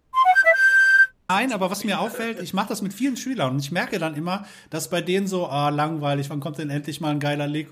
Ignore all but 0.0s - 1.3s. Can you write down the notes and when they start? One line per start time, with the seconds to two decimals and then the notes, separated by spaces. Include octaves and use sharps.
0.14 C6
0.24 F#5
0.34 G6
0.44 E5
0.53 G6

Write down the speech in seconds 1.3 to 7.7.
Nein, aber was mir auffällt, ich mache das mit vielen Schülern und ich merke dann immer, dass bei denen so, ah, langweilig, wann kommt denn endlich mal ein geiler Lick